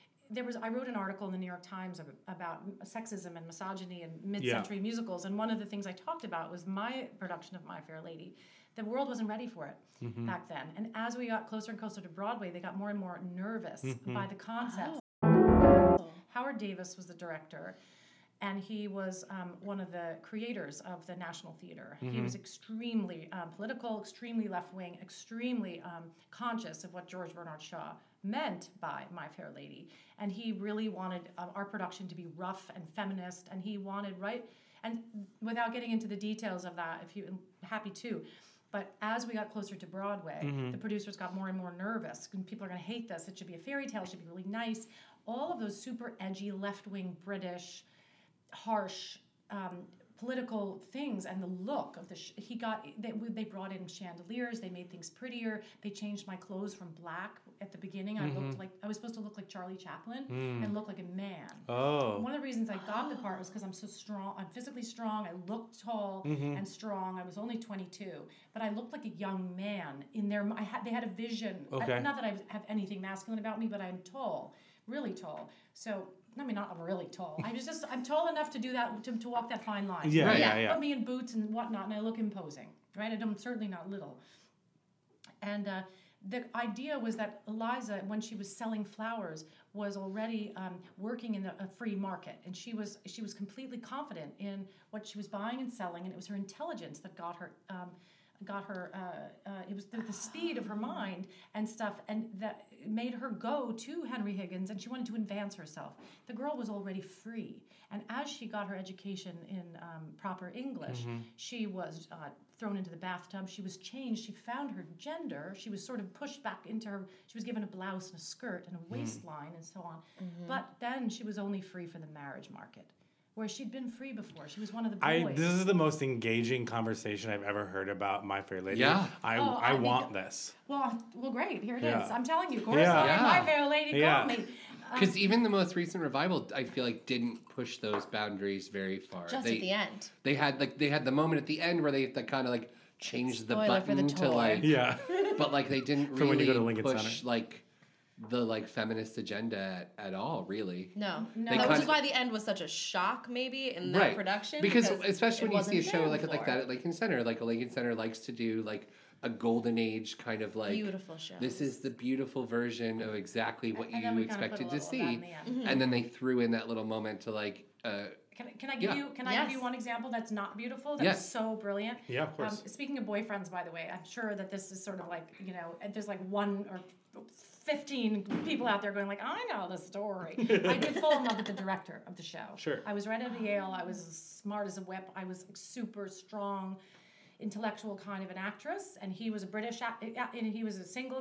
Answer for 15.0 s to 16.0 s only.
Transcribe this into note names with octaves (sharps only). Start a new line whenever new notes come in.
E3 G#3 A3 C4
F#4
G1 F2
C#4 F4 G4 C#5 E5
F3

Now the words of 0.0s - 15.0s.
there was I wrote an article in the New York Times about sexism and misogyny and mid-century musicals, and one of the things I talked about was my production of My Fair Lady. The world wasn't ready for it back then, and as we got closer and closer to Broadway, they got more and more nervous by the concepts.